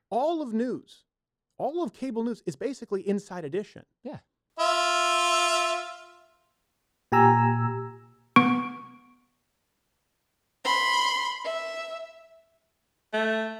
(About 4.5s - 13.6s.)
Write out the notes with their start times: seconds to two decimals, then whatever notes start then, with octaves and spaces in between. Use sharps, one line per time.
4.59 F4 E5
7.12 A#2 G4 G#5 A#5 E6
8.36 B3 C#6 D7
10.65 B5 C6
11.45 E5
13.13 A3